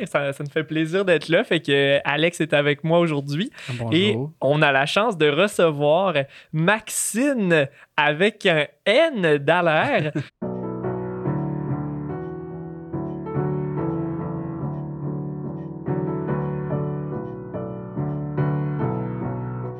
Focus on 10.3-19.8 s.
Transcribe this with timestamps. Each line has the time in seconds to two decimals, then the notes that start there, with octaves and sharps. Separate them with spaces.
10.42 B1 B2 F#3 A4 D5
10.62 E4 A4
10.83 B1 B2 F#3 F#4
11.25 D2 D3 F#3 E4
11.67 D2 D3 F#3
12.09 E2 E3 F#4
12.51 E2 E3
12.93 D2 D3 F#3 E4
13.26 A4
13.34 D2 D3 F#3 F#4
13.77 F#1 E2 E3 E4 A4
14.18 F#1 E2 E3 E4 A4
14.61 D2 D3 F#3 E4
15.02 D2 D3 F#3
15.44 E2 D3 F#3
15.86 E2 D3 F#3 F#4
16.07 E4 A4
16.27 D2 D3 F#3 F#4 B4
16.70 D2 D3 F#3 A4 D5
17.12 B1 A2 F#3 F#4 B4
17.53 B1 A2 F#3 A4 D5
17.96 D2 D3 F#3
18.37 D2 D3 F#3 F#4 B4
18.79 B1 B2 F#3 E4 A4
19.21 B1 B2 F#3 F#4
19.63 F#4 B4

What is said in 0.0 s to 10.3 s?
Ça, ça nous fait plaisir d'être là. Fait que Alex est avec moi aujourd'hui et on a la chance de recevoir Maxine avec un N d'Alaire.